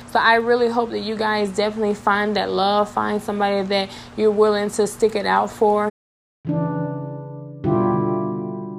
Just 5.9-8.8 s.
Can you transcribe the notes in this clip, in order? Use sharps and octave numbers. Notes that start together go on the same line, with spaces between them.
C#3 E3 D4
B2 D3 G3 E4 F4 G4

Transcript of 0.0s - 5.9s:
So I really hope that you guys definitely find that love, find somebody that you're willing to stick it out for.